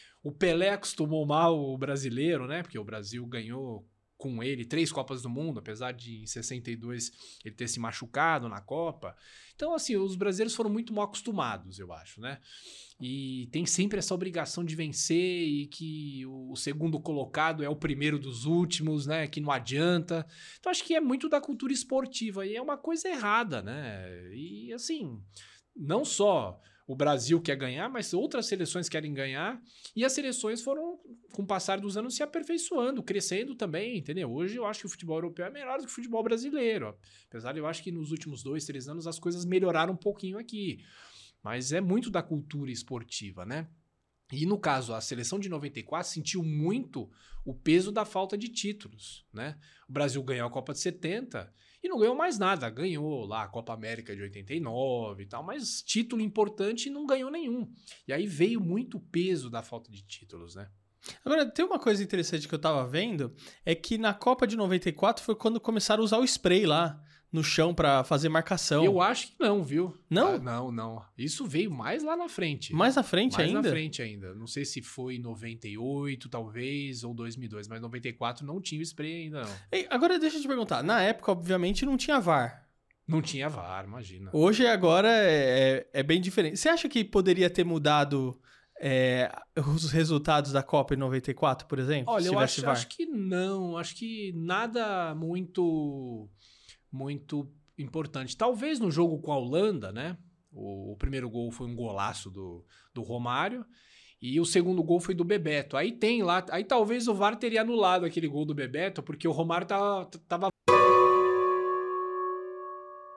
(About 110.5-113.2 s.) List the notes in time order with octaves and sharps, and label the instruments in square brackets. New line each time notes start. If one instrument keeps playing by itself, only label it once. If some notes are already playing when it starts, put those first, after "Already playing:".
[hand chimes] F#4 C6 D#6 [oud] B4 [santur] C#5 D5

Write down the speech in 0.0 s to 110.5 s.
o Pelé acostumou mal o brasileiro, né? Porque o Brasil ganhou com ele três Copas do Mundo, apesar de em 62 ele ter se machucado na Copa. Então, assim, os brasileiros foram muito mal acostumados, eu acho, né? E tem sempre essa obrigação de vencer e que o segundo colocado é o primeiro dos últimos, né? Que não adianta. Então, acho que é muito da cultura esportiva e é uma coisa errada, né? E, assim, não só o Brasil quer ganhar, mas outras seleções querem ganhar. E as seleções foram, com o passar dos anos, se aperfeiçoando, crescendo também, entendeu? Hoje eu acho que o futebol europeu é melhor do que o futebol brasileiro. Apesar de eu acho que nos últimos dois, três anos as coisas melhoraram um pouquinho aqui. Mas é muito da cultura esportiva, né? E no caso, a seleção de 94 sentiu muito o peso da falta de títulos, né? O Brasil ganhou a Copa de 70 e não ganhou mais nada. Ganhou lá a Copa América de 89 e tal, mas título importante não ganhou nenhum. E aí veio muito peso da falta de títulos, né? Agora, tem uma coisa interessante que eu tava vendo, é que na Copa de 94 foi quando começaram a usar o spray lá no chão para fazer marcação. Eu acho que não, viu? Não? Ah, não, não. Isso veio mais lá na frente. Mais na frente mais ainda? Mais na frente ainda. Não sei se foi em 98, talvez, ou 2002, mas 94 não tinha o spray ainda, não. Ei, agora deixa eu te perguntar. Na época, obviamente, não tinha VAR. Não tinha VAR, imagina. Hoje, agora, é, é bem diferente. Você acha que poderia ter mudado é, os resultados da Copa em 94, por exemplo? Olha, eu acho, acho, que não. Acho que nada muito muito importante. Talvez no jogo com a Holanda, né? O, o, primeiro gol foi um golaço do, do Romário. E o segundo gol foi do Bebeto. Aí tem lá. Aí talvez o VAR teria anulado aquele gol do Bebeto, porque o Romário tava, tava